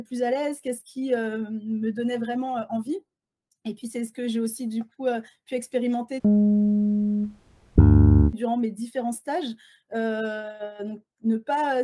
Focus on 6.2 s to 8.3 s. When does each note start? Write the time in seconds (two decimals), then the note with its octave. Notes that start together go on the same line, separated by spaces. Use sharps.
6.25 G#3
7.78 D2 G2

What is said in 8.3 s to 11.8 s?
durant mes différents stages. ne pas